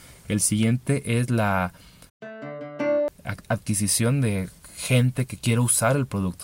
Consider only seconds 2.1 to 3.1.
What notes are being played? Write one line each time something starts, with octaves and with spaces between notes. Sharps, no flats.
A3
D3
D3
A2 D4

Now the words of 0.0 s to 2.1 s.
El siguiente es la